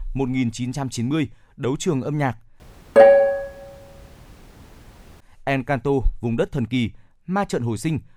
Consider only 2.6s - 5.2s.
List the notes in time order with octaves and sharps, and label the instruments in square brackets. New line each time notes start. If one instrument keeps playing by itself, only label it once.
[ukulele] C#5 G5